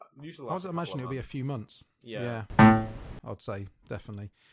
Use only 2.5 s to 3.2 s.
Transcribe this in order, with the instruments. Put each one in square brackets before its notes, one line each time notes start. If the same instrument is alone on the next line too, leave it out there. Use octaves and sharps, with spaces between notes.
[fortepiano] A2